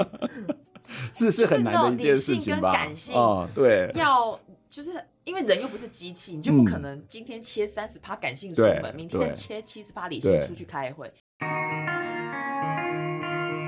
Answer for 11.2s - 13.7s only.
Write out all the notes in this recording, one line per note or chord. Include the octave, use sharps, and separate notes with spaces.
D#3 D#4 F#4
D#3
F4
A#3
C#4
D#3
F4
D#3
D#3 F4
D#3